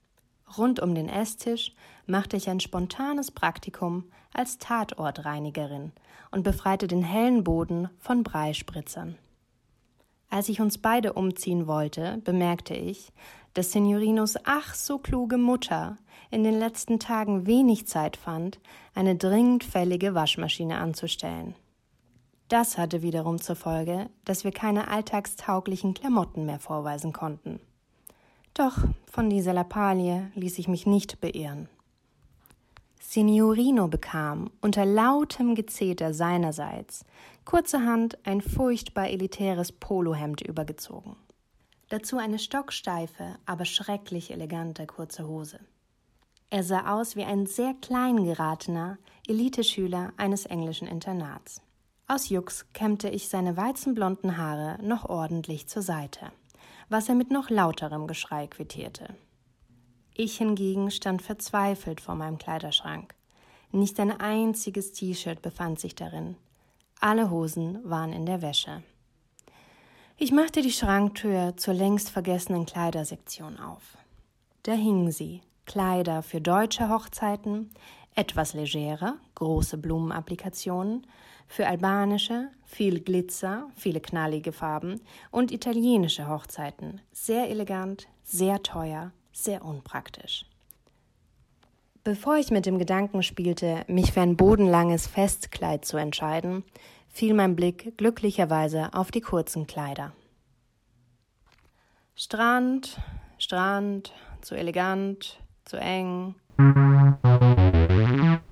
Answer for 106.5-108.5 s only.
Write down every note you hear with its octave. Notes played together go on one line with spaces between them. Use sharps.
C#3
C#3
B2
B2
F#2
E2
F#2
A2
B2
C#3
E3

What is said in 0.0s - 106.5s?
Rund um den Esstisch machte ich ein spontanes Praktikum als Tatortreinigerin und befreite den hellen Boden von Breispritzern. Als ich uns beide umziehen wollte, bemerkte ich, dass Signorinos ach so kluge Mutter in den letzten Tagen wenig Zeit fand, eine dringend fällige Waschmaschine anzustellen. Das hatte wiederum zur Folge, dass wir keine alltagstauglichen Klamotten mehr vorweisen konnten. Doch von dieser Lappalie ließ ich mich nicht beirren. Signorino bekam unter lautem Gezeter seinerseits kurzerhand ein furchtbar elitäres Polohemd übergezogen. Dazu eine stocksteife, aber schrecklich elegante kurze Hose. Er sah aus wie ein sehr klein geratener Eliteschüler eines englischen Internats. Aus Jux kämmte ich seine weizenblonden Haare noch ordentlich zur Seite was er mit noch lauterem Geschrei quittierte. Ich hingegen stand verzweifelt vor meinem Kleiderschrank. Nicht ein einziges T-Shirt befand sich darin. Alle Hosen waren in der Wäsche. Ich machte die Schranktür zur längst vergessenen Kleidersektion auf. Da hingen sie, Kleider für deutsche Hochzeiten, etwas legerer, große Blumenapplikationen, für albanische, viel Glitzer, viele knallige Farben und italienische Hochzeiten, sehr elegant, sehr teuer, sehr unpraktisch. Bevor ich mit dem Gedanken spielte, mich für ein bodenlanges Festkleid zu entscheiden, fiel mein Blick glücklicherweise auf die kurzen Kleider. Strand, Strand, zu elegant, zu eng,